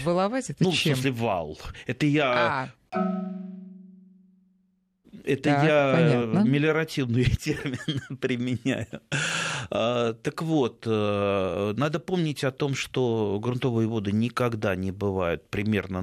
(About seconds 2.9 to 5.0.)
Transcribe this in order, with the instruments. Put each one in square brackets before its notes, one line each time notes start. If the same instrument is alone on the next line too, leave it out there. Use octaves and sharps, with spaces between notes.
[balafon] F#3 G#3 F#4 E5 F#5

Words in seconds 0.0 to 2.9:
Обволовать это ну, чем? в смысле вал. Это я а.